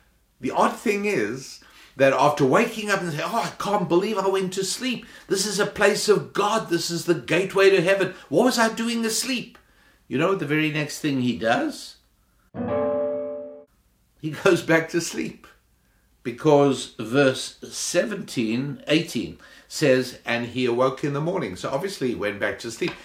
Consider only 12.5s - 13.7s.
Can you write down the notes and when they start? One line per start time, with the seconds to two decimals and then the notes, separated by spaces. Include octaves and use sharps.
12.54 B1 F#2 A2 A#3 B3
12.68 C4 E4 A4 C5 D5 G#5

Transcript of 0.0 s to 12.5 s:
the odd thing is that after waking up and say, Oh, I can't believe I went to sleep. This is a place of God. This is the gateway to heaven. What was I doing asleep? You know the very next thing he does?